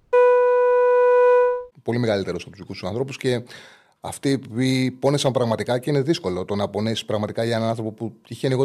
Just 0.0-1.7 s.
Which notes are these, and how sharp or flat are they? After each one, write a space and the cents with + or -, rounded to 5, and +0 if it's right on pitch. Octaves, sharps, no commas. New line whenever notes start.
B4 +0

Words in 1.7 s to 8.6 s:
Πολύ μεγαλύτερος από τους δικούς τους ανθρώπους και αυτοί που πόνεσαν πραγματικά και είναι δύσκολο το να πονέσει πραγματικά για έναν άνθρωπο που τυχαίνει εγώ